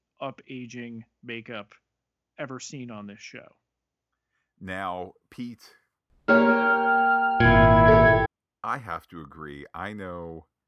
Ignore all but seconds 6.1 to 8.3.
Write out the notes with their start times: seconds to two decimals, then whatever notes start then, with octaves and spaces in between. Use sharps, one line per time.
6.28 A#3 G4 C#5 F6
7.40 G#1 A#2 E4 G#6
7.88 G4 A4